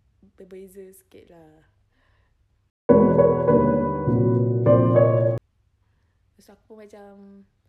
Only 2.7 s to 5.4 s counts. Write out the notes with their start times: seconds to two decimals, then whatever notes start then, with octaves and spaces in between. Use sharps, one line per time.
2.89 E2 B2 G#3 B4 C#5
3.18 B4 C#5
3.47 D#2 D3 G3 A#3 B4 C#5
4.07 C2 A#2 F#3
4.66 C2 A#2 F3 A#3 C5 D5
4.95 C#5 D#5